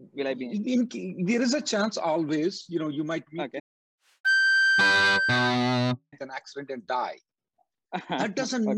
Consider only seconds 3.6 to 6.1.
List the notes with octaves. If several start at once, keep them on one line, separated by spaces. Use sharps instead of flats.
G6
G3 B4
B2